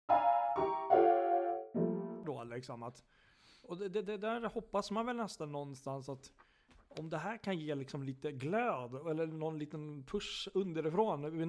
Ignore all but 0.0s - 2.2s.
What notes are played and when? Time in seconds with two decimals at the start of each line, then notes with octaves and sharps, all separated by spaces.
0.09 D5 F5 G#5 A#5 B5 E6
0.56 E4 G4 A#5 C#6
0.90 F4 G4 A4 C#5 F5 F#5
1.74 F3 G3 A3 A#3